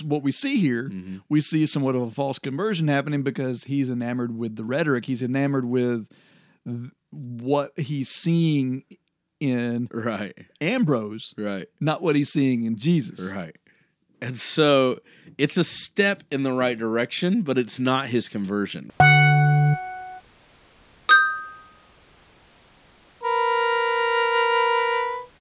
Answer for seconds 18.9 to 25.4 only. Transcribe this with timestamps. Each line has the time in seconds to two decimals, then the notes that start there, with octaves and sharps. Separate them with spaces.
19.00 D3 F#5
21.09 D#6 G6
23.23 A#4 B4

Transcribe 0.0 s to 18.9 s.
what we see here. Mm-hmm. We see somewhat of a false conversion happening because he's enamored with the rhetoric. He's enamored with th- what he's seeing in Right. Ambrose, Right. not what he's seeing in Jesus. Right. And so it's a step in the right direction, but it's not his conversion.